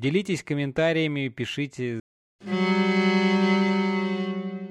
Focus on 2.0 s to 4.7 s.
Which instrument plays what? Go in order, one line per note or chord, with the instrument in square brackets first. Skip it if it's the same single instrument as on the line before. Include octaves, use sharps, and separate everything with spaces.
[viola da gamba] F#3 G3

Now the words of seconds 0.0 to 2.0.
делитесь комментариями, пишите,